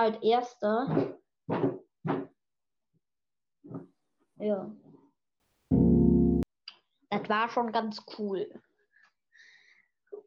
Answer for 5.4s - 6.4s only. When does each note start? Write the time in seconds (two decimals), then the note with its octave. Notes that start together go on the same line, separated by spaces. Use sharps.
5.71 C#2 C3 F3 A#3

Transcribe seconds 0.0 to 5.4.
halt Erster. Ja.